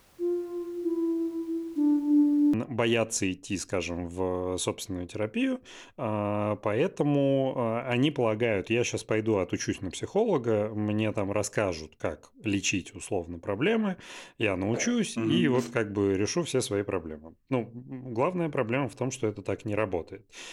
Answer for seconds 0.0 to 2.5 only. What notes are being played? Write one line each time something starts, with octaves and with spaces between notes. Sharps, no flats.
F4
E4
D4
D4